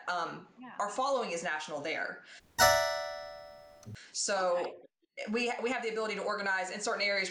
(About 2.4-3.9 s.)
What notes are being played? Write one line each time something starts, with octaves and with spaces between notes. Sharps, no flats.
D5 E5 F#5 A#5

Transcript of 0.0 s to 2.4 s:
Um, Yeah. Our following is national there.